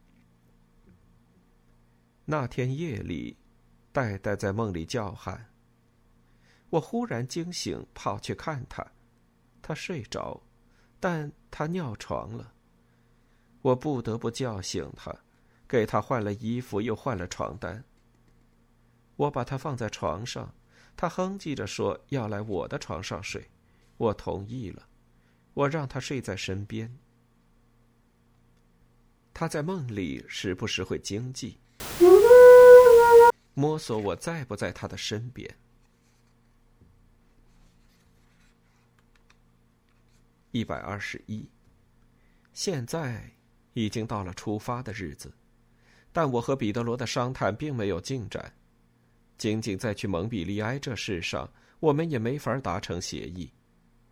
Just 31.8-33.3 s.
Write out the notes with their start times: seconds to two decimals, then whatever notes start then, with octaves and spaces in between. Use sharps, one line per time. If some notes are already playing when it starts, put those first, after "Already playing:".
32.00 F4
32.07 F#4
32.14 G#4
32.22 A#4
32.29 B4
32.86 A#4